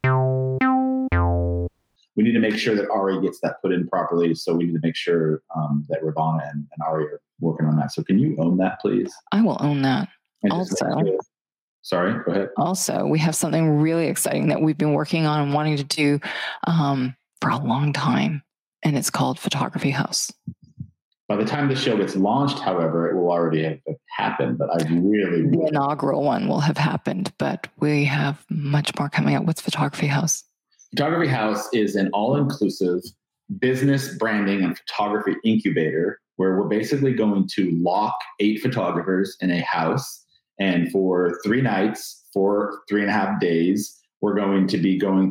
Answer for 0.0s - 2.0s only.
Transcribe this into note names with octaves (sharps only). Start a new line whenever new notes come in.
C3
C4
F2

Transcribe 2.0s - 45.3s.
We need to make sure that Ari gets that put in properly. So we need to make sure um, that Ravana and, and Ari are working on that. So can you own that, please? I will own that. also, sorry, go ahead. Also, we have something really exciting that we've been working on and wanting to do um, for a long time and it's called Photography House. By the time the show gets launched, however, it will already have happened. But I really, really the inaugural one will have happened, but we have much more coming up with Photography House. Photography House is an all-inclusive business branding and photography incubator where we're basically going to lock eight photographers in a house, and for three nights, for three and a half days, we're going to be going